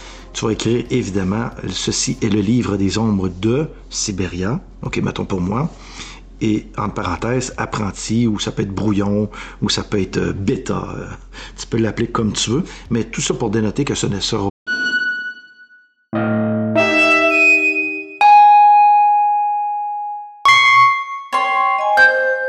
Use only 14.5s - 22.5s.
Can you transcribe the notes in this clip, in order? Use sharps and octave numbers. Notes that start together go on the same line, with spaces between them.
F#6
A2 D#5 F5
D#4 G4 E5
D#7
G#5
C#6 C7
C#5 G5 C6
D#5 G#5
C5 G6